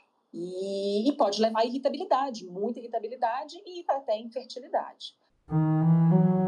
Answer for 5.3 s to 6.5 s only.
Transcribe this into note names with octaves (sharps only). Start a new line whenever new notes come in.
D#3
E3
F#3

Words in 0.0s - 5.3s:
E, e, pode levar a irritabilidade, muita irritabilidade e até infertilidade.